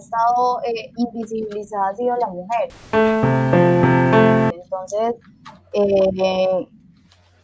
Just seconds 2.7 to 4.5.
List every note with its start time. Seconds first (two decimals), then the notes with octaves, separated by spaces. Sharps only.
2.93 A3
3.23 C3
3.53 F3
3.83 C3
4.13 A3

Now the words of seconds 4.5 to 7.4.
Entonces, eh,